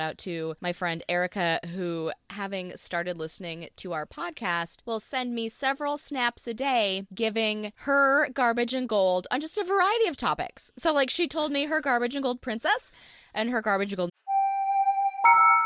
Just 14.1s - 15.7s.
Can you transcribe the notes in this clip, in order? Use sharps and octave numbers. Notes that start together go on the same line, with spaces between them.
G5
A#5 E6 F6 C#7